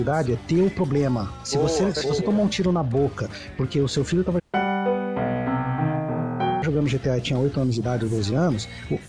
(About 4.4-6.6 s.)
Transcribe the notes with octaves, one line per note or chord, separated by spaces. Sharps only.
G3 F#5
B3
B1
C3
D#3
E1
F#3 G5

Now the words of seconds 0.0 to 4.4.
de idade, é teu problema. Se Boa, você se você tomou um tiro na boca porque o seu filho tava